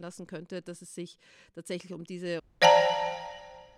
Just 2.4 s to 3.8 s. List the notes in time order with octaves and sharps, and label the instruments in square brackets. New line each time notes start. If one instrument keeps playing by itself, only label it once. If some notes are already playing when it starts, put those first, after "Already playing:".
[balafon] C5 D5 F5 G5 A5 A#5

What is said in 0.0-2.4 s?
lassen könnte, dass es sich tatsächlich um diese